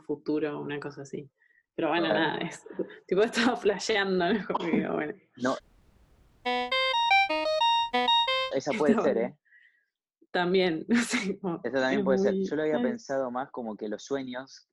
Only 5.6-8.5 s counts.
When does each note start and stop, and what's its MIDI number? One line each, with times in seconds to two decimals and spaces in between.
6.45 6.64 59
6.72 6.91 72
6.93 7.09 82
7.10 7.23 79
7.30 7.45 63
7.45 7.56 75
7.60 7.83 82
7.93 8.06 59
8.07 8.22 82
8.28 8.45 72